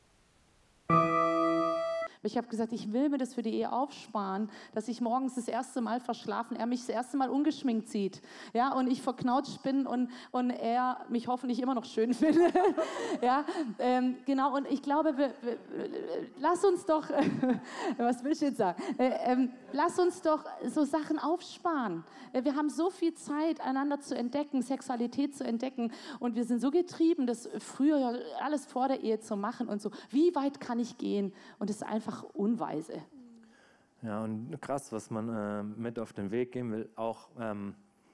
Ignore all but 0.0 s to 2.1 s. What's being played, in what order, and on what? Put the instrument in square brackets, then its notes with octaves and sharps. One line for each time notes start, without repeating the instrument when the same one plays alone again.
[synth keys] E3 [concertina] E5 [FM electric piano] D6 D#6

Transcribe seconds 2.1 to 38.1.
Ich habe gesagt, ich will mir das für die Ehe aufsparen, dass ich morgens das erste Mal verschlafen, er mich erste Mal ungeschminkt sieht. Ja, und ich verknautscht bin und, und er mich hoffentlich immer noch schön findet. ja, ähm, genau. Und ich glaube, wir, wir, lass uns doch, was will ich jetzt sagen? Äh, ähm, lass uns doch so Sachen aufsparen. Äh, wir haben so viel Zeit, einander zu entdecken, Sexualität zu entdecken. Und wir sind so getrieben, das früher alles vor der Ehe zu machen und so. Wie weit kann ich gehen? Und das ist einfach unweise. Ja, und krass, was man äh, mit auf den Weg geben will, auch ähm,